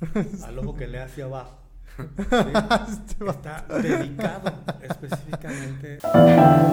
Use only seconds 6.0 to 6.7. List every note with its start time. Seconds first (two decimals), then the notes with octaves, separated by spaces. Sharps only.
6.04 E5
6.14 E2 D5 F5
6.37 D3 E5 G5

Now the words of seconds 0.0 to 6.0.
al ojo que lee hacia abajo. Este está dedicado específicamente